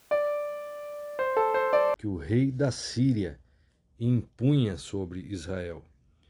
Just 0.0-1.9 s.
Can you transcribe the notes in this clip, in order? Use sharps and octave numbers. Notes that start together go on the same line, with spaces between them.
D5
C5
A4
C5
D5